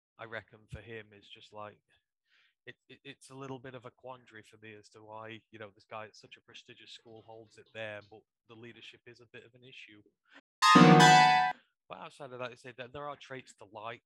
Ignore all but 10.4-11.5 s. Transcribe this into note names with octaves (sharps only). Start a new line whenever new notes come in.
A5 A#5 C6 D#6 G#6 A6
D#3 F3 F#3 A#3 B3 D4
F#5 G#5 A5 B5 G6 A6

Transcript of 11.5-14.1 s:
But outside of that, I say that there are traits to like.